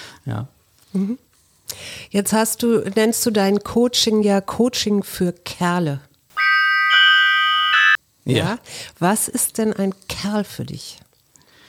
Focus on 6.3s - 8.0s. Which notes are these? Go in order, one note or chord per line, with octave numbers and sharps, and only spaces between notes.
D#6 G6 B6 C#7 D7
D#6 F#6 G6 D7 F#7 G7
E6 F#6 G#6 A6 E7